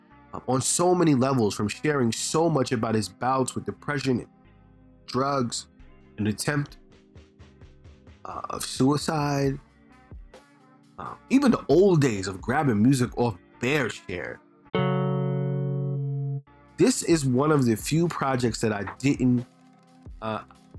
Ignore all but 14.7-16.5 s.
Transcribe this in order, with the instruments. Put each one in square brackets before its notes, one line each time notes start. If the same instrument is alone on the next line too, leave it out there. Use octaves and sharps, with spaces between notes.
[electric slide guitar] C#3 A4 [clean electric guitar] F#3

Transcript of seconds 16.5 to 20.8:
This is one of the few projects that I didn't. Uh,